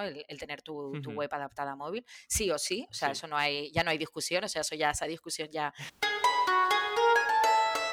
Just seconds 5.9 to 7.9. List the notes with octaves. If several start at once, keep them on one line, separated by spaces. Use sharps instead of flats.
G#4
B5
F#4
G#4
A#4
G#5
A5
E5
E5